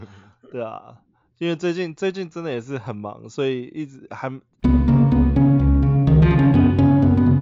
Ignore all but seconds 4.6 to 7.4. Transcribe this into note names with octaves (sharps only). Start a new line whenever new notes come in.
C#2 B3
C#3 A#3
C#2 B3
C#3 C#4
C#2
C#3
C#2 D#3
F3
C#3
C#4
F#2 B3
C#3 C#4
F#2 B3
B3
C#3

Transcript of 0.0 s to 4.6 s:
对啊，因为最近最近真的也是很忙，所以一直还